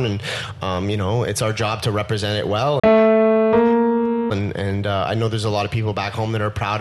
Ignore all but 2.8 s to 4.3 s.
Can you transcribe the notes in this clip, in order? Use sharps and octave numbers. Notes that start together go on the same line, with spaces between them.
A3
A#3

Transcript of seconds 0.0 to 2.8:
and um, you know, it's our job to represent it well.